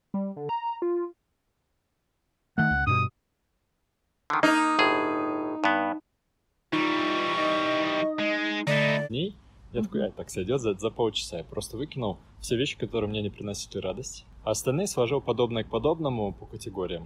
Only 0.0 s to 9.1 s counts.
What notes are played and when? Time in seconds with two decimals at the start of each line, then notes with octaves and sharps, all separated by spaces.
0.14 G3
0.36 D3
0.49 A#5
0.82 F4
2.58 D#3 A3 F#5
2.70 C#2
2.87 G2 B2 D#6
4.30 D3 D#3
4.43 A#3 D#4
4.79 G1 A2 G#4
5.64 G2 B3
6.73 E3 G3 D#4 F4 C#6
7.37 D#4 D#5
8.19 G#3
8.67 D3 A3 D#4 E4 D5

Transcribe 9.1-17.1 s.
дней, я mm-hmm. такой, а, так сойдет за, за полчаса. Я просто выкинул все вещи, которые мне не приносили радость. А остальные сложил подобное к подобному по категориям,